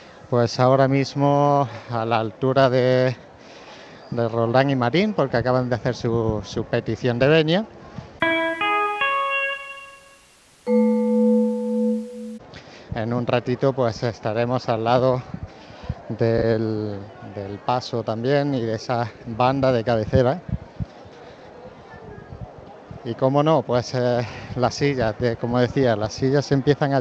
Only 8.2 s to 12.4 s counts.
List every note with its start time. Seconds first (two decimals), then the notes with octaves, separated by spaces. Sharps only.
8.22 E4
8.61 G#4
9.01 C#5
10.67 A3 B4